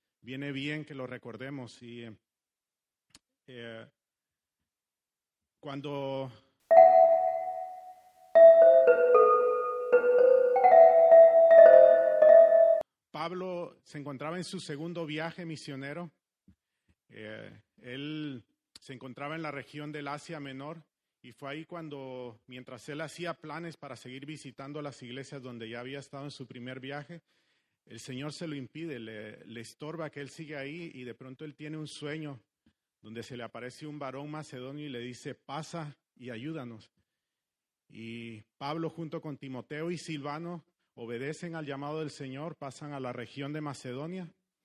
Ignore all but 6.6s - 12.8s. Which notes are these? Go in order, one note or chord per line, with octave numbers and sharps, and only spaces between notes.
E5
F#5
E5
C5
B4
A4
B4
C5
G5
F#5
E5
E5
E5
D#5
C5
D#5
D#5
E5